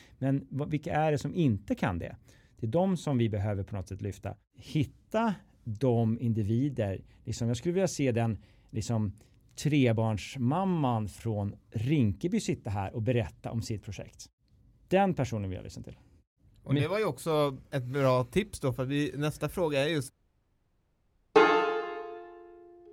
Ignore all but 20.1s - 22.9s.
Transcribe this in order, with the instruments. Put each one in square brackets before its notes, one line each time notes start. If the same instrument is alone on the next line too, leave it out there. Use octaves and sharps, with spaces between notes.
[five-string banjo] F4 G#4 A4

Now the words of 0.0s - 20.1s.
Men vilka är det som inte kan det? Det är de som vi behöver på något sätt lyfta. Hitta de individer. Liksom, jag skulle vilja se den liksom, trebarnsmamman från Rinkeby sitta här och berätta om sitt projekt. Den personen vill jag lyssna till. Och det var ju också ett bra tips då för vi, nästa fråga är just